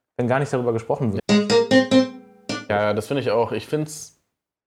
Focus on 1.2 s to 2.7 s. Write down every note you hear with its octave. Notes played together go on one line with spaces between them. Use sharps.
G#3
A#3
C4
C4
D4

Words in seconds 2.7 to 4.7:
Ja, das finde ich auch. Ich finde es